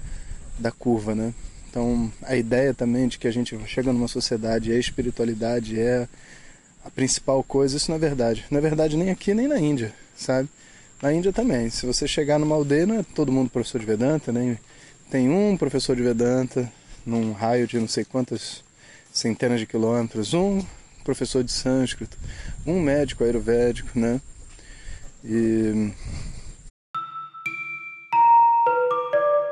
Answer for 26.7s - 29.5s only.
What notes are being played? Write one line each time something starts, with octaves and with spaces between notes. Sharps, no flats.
E6
D7
A#5
B4
D6
D5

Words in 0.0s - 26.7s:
da curva, né? Então, a ideia também de que a gente chega numa sociedade e a espiritualidade é a principal coisa, isso não é verdade. É verdade nem aqui nem na Índia, sabe? Na Índia também. Se você chegar numa aldeia, não é todo mundo professor de Vedanta, nem tem um professor de Vedanta num raio de não sei quantas centenas de quilômetros, um professor de sânscrito, um médico ayurvédico, né? E